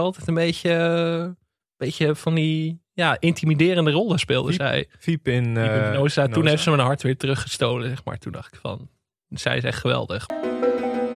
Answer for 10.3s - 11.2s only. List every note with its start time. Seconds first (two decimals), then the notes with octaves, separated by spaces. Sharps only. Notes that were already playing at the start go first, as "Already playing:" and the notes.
Already playing: C4 D#4 E5
10.43 B3 F#4
10.62 C4 B4
10.78 B3
10.83 G5
10.94 B3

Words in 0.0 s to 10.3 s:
Altijd een beetje, eh, beetje van die ja, intimiderende rollen speelde zij. Fiep in, Die eh, Noza. Toen Noza. heeft ze mijn hart weer teruggestolen, zeg maar. Toen dacht ik van, zij is echt geweldig.